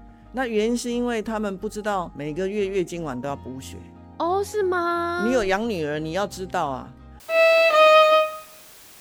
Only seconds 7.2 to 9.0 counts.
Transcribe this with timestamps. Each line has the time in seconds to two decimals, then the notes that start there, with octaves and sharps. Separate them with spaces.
7.32 E5
7.73 D#5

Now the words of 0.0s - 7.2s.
那原因是因为他们不知道每个月月经晚都要补血。哦，是吗？你有养女儿，你要知道啊，